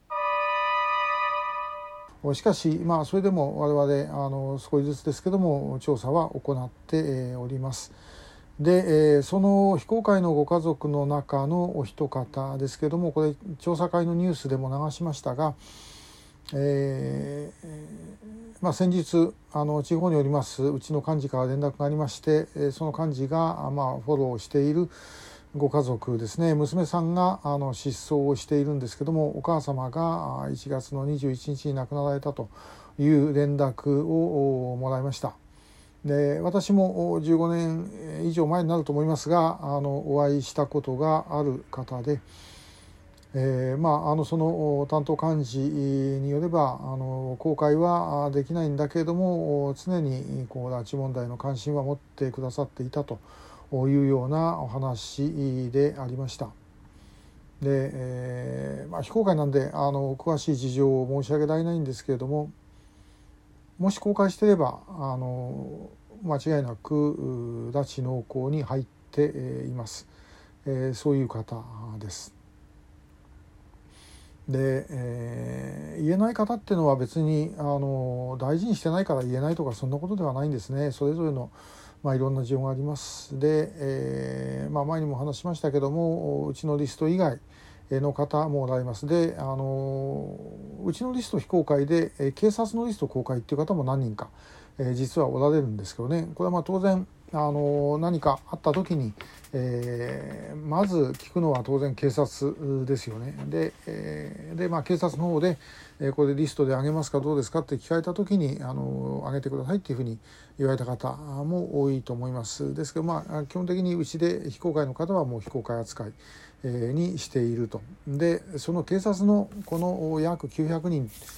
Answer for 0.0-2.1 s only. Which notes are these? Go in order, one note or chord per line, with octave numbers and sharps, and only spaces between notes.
D5 B5 D6 D#6